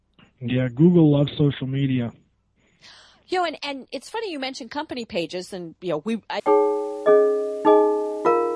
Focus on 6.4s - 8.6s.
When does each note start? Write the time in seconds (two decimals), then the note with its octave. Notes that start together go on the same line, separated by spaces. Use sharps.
6.46 D#4 G#4 C#5 G5
7.06 C#4 G#4 D#5
7.65 D#4 G#4 D#5 G#5
8.25 F4 A#4 F5 A#5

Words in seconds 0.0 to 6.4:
Yeah, Google loves social media. You know, and, and it's funny you mentioned company pages and, you know, we, I